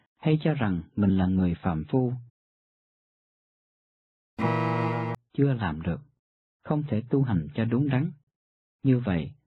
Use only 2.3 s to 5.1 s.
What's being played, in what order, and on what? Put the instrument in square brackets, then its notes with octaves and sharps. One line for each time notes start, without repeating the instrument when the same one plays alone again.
[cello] A#2 E3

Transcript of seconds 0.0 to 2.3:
hay cho rằng mình là người phạm phu,